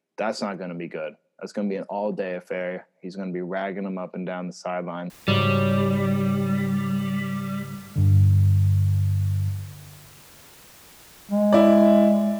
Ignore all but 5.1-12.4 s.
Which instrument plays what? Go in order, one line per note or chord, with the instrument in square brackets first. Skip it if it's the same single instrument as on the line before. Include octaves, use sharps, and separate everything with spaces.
[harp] G#2 C#3 F#4 [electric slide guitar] G3
[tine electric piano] G2 D3
[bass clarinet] G#3
[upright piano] E4 D5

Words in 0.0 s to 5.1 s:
that's not going to be good. That's going to be an all day affair. He's going to be ragging them up and down the sideline.